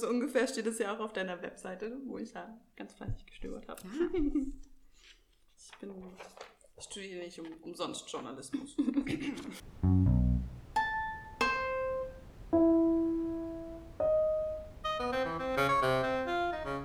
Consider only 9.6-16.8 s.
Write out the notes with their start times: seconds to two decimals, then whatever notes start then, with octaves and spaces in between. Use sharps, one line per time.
9.83 F#2
10.06 B1
10.76 A5
11.41 C5
12.53 E4
14.00 D#5
14.84 D#5
14.99 B3
15.12 C4
15.25 E3
15.39 C4
15.57 C#3
15.69 C#5
15.82 C3
16.03 C4
16.26 F4
16.52 D#4
16.64 C#3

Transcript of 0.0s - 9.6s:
So ungefähr steht es ja auch auf deiner Webseite, wo ich ja ganz fleißig gestöbert habe. Ich bin, ich studiere nicht um, umsonst Journalismus.